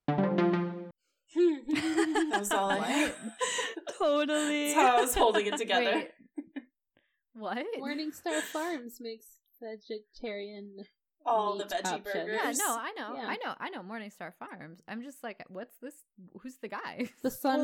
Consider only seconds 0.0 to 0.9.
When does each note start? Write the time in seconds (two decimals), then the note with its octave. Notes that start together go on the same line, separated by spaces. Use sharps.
0.08 D3
0.18 G3
0.23 F3
0.38 F3
0.53 F3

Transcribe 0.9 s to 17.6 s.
that That was all I Totally. That's how I was holding it together. Wait. What? Morningstar Farms makes vegetarian. All the veggie options. burgers. Yeah, no, I know, Yeah. I know, I know. Morningstar Farms. I'm just like, what's this? Who's the guy? The son